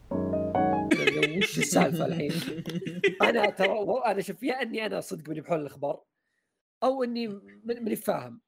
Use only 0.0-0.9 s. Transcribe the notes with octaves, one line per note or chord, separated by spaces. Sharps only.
F#2 D#3 G#3 C#5
D#5
F#2 D#3 G#3 C#5 F#5
G#5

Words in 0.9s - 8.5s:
وش السالفة الحين؟ أنا ترى أنا شوف يا إني أنا صدق ماني بحول الأخبار أو إني ماني فاهم.